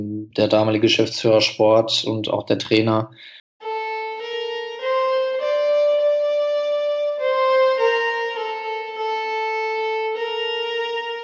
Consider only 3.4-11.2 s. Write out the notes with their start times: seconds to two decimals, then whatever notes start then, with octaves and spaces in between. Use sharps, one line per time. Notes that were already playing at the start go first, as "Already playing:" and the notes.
3.62 A4
4.22 A#4
4.81 C5
5.41 D5
6.01 D5
7.20 C5
7.80 A#4
8.38 A4
8.98 A4
10.17 A#4